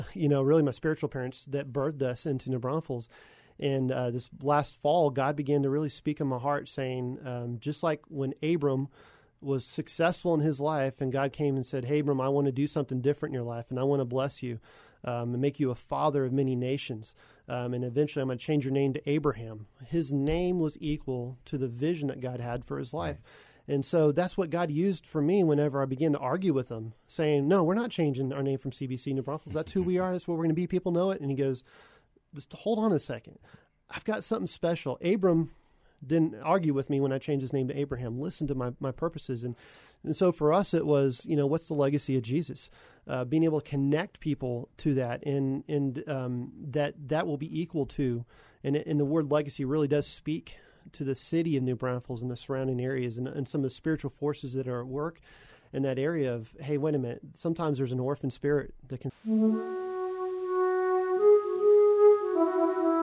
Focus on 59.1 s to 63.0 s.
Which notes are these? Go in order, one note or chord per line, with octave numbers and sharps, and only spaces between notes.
A3
A3
F#4
F#4
G#4
F#4
G#4
G#4
F#4
E4
F#4
E4
F#4
E4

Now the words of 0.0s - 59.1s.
you know, really my spiritual parents that birthed us into New Braunfels. And uh, this last fall, God began to really speak in my heart, saying, um, just like when Abram was successful in his life, and God came and said, Hey, Abram, I want to do something different in your life, and I want to bless you um, and make you a father of many nations. Um, and eventually, I'm going to change your name to Abraham. His name was equal to the vision that God had for his life. Right. And so that's what God used for me whenever I began to argue with him, saying, No, we're not changing our name from CBC New Braunfels. That's who we are. That's what we're going to be. People know it. And he goes, just hold on a second. I've got something special. Abram didn't argue with me when I changed his name to Abraham. Listen to my, my purposes. And, and so for us, it was, you know, what's the legacy of Jesus? Uh, being able to connect people to that and, and um, that that will be equal to, and, and the word legacy really does speak to the city of New Braunfels and the surrounding areas and, and some of the spiritual forces that are at work in that area of, hey, wait a minute, sometimes there's an orphan spirit that can